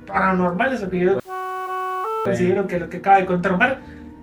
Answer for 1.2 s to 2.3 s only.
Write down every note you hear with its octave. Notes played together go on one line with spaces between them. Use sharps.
F#4
F#4
A4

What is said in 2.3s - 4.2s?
considero que lo que acaba de contar Omar